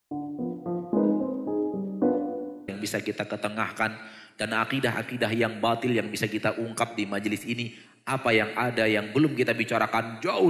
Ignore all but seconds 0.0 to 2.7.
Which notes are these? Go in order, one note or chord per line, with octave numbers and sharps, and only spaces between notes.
D3
F3 B3
F3
G#3 C4 D#4 B4
C4
D#4 G#4
G3
B3 D4 F4 B4